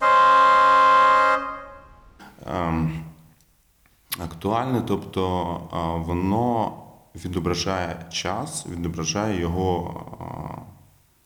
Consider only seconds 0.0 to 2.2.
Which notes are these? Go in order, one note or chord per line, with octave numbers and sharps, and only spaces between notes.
C#4 C5 D#5 C6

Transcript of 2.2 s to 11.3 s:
ем, актуальне, тобто воно відображає час, відображає його а,